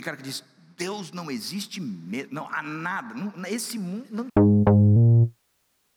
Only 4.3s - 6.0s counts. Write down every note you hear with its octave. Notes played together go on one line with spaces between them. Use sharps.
G#2
G#2
A#2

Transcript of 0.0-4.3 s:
cara que diz, Deus não existe mesmo, não há nada, não, esse mundo não